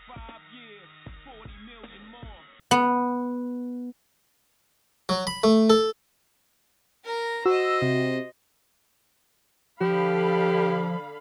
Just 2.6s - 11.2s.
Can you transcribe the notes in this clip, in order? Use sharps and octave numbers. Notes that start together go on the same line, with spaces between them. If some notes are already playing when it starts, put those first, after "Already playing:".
B3
F#3
B5
A3
A4
A#4 A#5
F#4 C5 D#5 E6
C3
D3 F3 G4 F5 B5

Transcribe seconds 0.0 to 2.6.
five years, 40 million more.